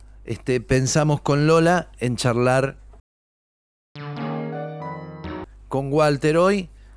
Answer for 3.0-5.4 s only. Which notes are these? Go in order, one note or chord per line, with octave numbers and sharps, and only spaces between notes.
D3
D#3 A#3 C#4 G#4
D5 F#5
F2 B5
E2 F#3 D#4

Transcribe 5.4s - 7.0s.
con Walter hoy